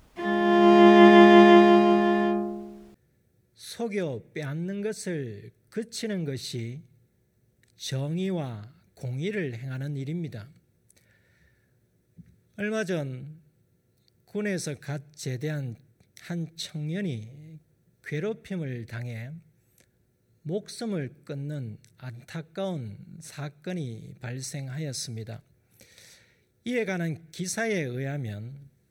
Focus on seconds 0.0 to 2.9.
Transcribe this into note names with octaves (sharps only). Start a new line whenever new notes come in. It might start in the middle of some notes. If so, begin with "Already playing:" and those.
G#3 F4